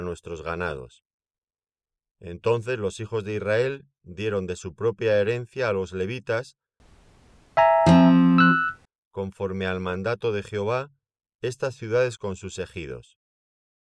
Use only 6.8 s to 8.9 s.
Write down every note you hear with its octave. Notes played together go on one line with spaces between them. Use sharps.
E5 G#5 A#5
F3 C4
E6 F#6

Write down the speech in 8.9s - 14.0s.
conforme al mandato de Jehová, estas ciudades con sus ejidos